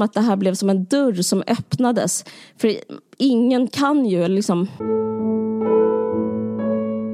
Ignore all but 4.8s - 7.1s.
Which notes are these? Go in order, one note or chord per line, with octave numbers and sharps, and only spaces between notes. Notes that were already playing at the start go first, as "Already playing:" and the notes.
Already playing: A2 A4
A3
A4
F#3 B4
A2
A3 C#5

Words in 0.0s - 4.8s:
att det här blev som en dörr som öppnades. För ingen kan ju, liksom